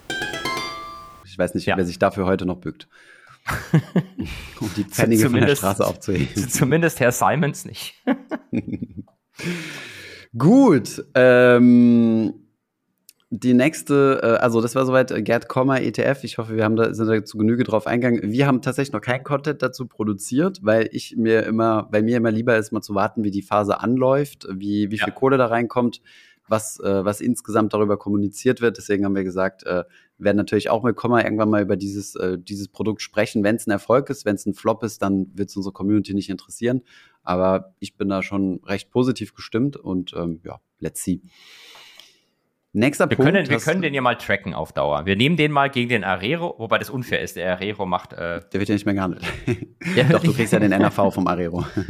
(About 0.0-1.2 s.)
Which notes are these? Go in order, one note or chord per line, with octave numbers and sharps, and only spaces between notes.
G5
G#5
E5
C6
D6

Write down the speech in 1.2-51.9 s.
Ich weiß nicht, ja. wer sich dafür heute noch bügt. um die Pfennige von der Straße aufzuheben. Zumindest Herr Simons nicht. Gut. Ähm, die nächste, äh, also das war soweit äh, Gerd Komma ETF. Ich hoffe, wir haben da, sind da zu Genüge drauf eingegangen. Wir haben tatsächlich noch kein Content dazu produziert, weil ich mir immer, bei mir immer lieber ist, mal zu warten, wie die Phase anläuft, wie, wie viel ja. Kohle da reinkommt, was, äh, was insgesamt darüber kommuniziert wird. Deswegen haben wir gesagt, äh, werden natürlich auch mit Komma irgendwann mal über dieses, äh, dieses Produkt sprechen. Wenn es ein Erfolg ist, wenn es ein Flop ist, dann wird es unsere Community nicht interessieren. Aber ich bin da schon recht positiv gestimmt und ähm, ja, let's see. Nächster wir Punkt. Können, wir können den ja mal tracken auf Dauer. Wir nehmen den mal gegen den Arero, wobei das unfair ist. Der Arero macht. Äh, der wird ja nicht mehr gehandelt. Doch, du kriegst ja den NRV vom Arero.